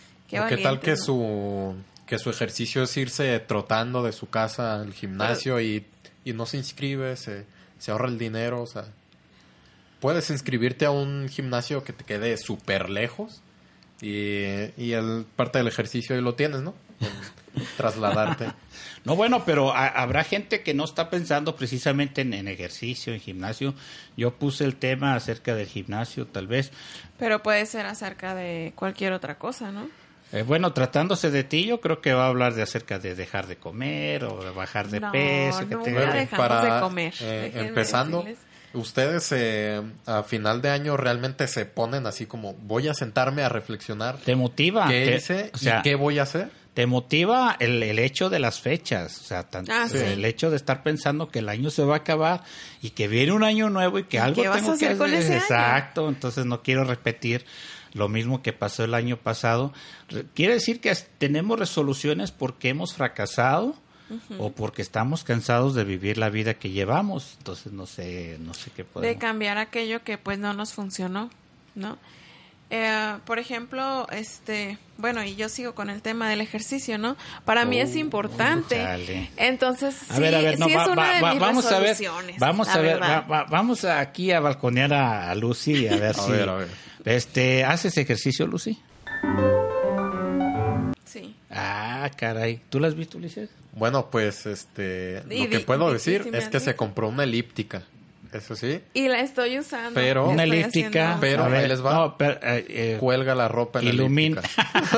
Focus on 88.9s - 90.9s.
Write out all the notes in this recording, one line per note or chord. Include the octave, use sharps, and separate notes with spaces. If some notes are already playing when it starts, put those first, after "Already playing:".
A6
G2
C5
A4
C5
G3
D6
F#3
C#4
F#5
A2
G#1